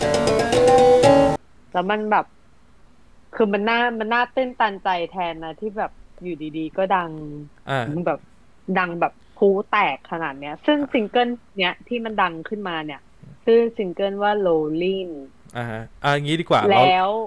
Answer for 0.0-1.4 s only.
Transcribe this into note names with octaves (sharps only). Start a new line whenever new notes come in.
F#2 D3 A#3
A#3
A3
A#3
E2 C3 D#3 B3
C4
B3
D#2 D3 C#4